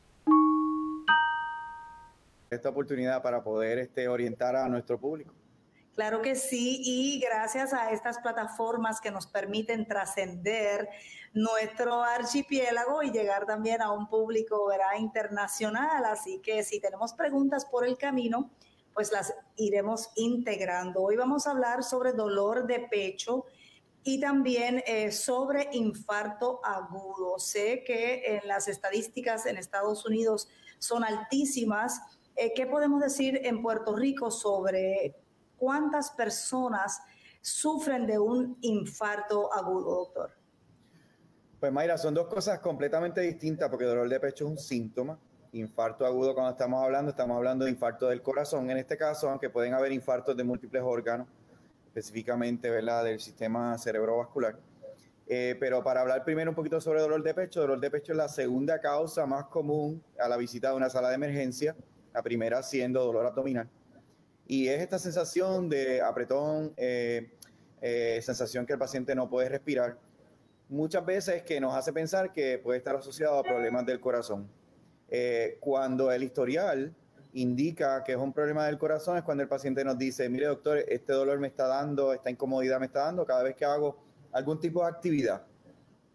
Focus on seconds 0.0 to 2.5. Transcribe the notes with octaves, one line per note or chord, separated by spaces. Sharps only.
D#4 C#6
A#5 D#6 G6 F#7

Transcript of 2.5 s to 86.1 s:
esta oportunidad para poder este, orientar a nuestro público. Claro que sí, y gracias a estas plataformas que nos permiten trascender nuestro archipiélago y llegar también a un público internacional. Así que si tenemos preguntas por el camino, pues las iremos integrando. Hoy vamos a hablar sobre dolor de pecho y también eh, sobre infarto agudo. Sé que en las estadísticas en Estados Unidos son altísimas. Eh, ¿Qué podemos decir en Puerto Rico sobre ¿Cuántas personas sufren de un infarto agudo, doctor? Pues Mayra, son dos cosas completamente distintas porque dolor de pecho es un síntoma. Infarto agudo, cuando estamos hablando, estamos hablando de infarto del corazón. En este caso, aunque pueden haber infartos de múltiples órganos, específicamente ¿verdad? del sistema cerebrovascular. Eh, pero para hablar primero un poquito sobre dolor de pecho, dolor de pecho es la segunda causa más común a la visita de una sala de emergencia, la primera siendo dolor abdominal. Y es esta sensación de apretón, eh, eh, sensación que el paciente no puede respirar, muchas veces que nos hace pensar que puede estar asociado a problemas del corazón. Eh, cuando el historial indica que es un problema del corazón es cuando el paciente nos dice, mire doctor, este dolor me está dando, esta incomodidad me está dando cada vez que hago algún tipo de actividad,